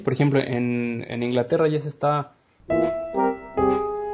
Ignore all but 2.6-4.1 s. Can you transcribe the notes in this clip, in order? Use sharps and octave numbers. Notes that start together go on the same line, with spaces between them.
E2 E3 A#3 F4 E5
G3 C4 G4 A#4
C3 G3 C4 G4 G#4